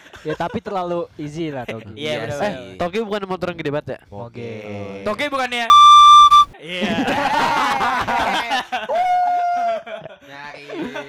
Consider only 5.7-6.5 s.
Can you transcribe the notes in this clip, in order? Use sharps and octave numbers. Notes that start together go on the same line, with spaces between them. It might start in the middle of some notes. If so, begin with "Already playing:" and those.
Already playing: D6
D6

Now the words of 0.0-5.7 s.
Ya tapi terlalu easy lah togel. Iya, Iya bener, sih. Eh, togel bukan motor yang gede banget ya? Toge. Toge bukannya?